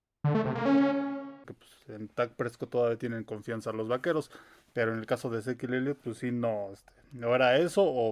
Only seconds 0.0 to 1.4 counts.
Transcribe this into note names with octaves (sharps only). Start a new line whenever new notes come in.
D3
A3
C3
A#3
C#4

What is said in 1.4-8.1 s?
que pues, en Dak Prescott todavía tienen confianza los vaqueros, pero en el caso de Ezekiel Elliott pues sí no este, no era eso o